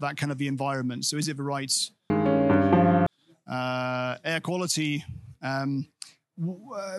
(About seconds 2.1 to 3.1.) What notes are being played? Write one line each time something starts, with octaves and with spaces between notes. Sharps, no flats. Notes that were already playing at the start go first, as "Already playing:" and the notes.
Already playing: G2 D#3 G#3
C#4
G2
F3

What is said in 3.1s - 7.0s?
uh, air quality? Um, uh,